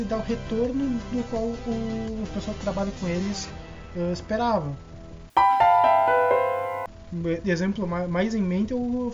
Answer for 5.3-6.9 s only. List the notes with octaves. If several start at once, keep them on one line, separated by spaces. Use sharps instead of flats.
G5 B5
F5 A5
E5 G5
B4
C5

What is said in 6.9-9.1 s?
Exemplo mais em mente é o